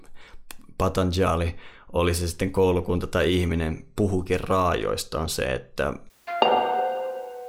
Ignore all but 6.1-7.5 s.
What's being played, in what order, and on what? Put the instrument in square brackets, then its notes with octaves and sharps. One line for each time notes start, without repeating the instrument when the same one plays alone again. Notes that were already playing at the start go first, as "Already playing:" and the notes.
[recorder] F5
[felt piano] B4 F#5 [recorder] C5 [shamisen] A#5